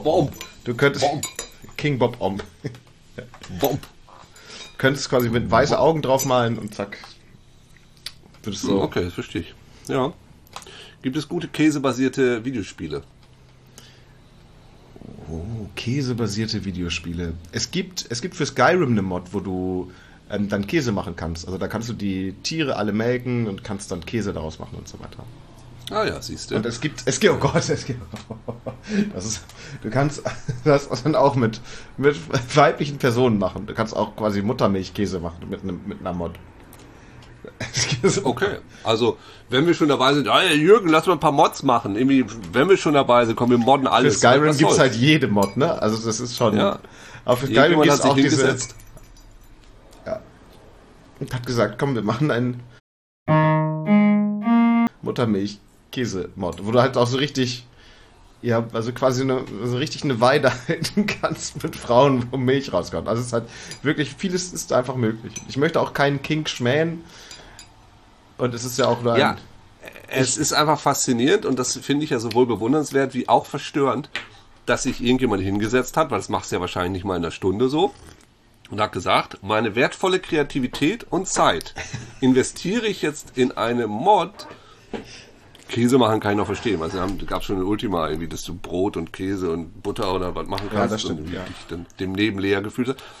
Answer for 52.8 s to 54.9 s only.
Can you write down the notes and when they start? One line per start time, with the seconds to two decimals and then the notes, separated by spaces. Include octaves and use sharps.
53.29 D#3
53.86 G#3
54.44 A#3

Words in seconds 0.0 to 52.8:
Omb. Du könntest. Bomb. King Bob Omb. Bomb. könntest quasi mit weiße Augen draufmalen und zack. Würdest so. Okay, das verstehe ich. Ja. Gibt es gute käsebasierte Videospiele? Oh, käsebasierte Videospiele. Es gibt, es gibt für Skyrim eine Mod, wo du ähm, dann Käse machen kannst. Also da kannst du die Tiere alle melken und kannst dann Käse daraus machen und so weiter. Ah ja, siehst du. Und es gibt, es gibt, oh Gott, es gibt, das ist, du kannst das dann auch mit, mit weiblichen Personen machen. Du kannst auch quasi Muttermilchkäse machen mit, einem, mit einer Mod. Es gibt Okay, also wenn wir schon dabei sind, ah, Jürgen, lass mal ein paar Mods machen. Irgendwie, wenn wir schon dabei sind, kommen wir modden Für alles. Skyrim Was gibt's soll's? halt jede Mod, ne? Also das ist schon. Ja. Aber für Skyrim hat sich auch diese. hingesetzt. Und hat gesagt, komm, wir machen einen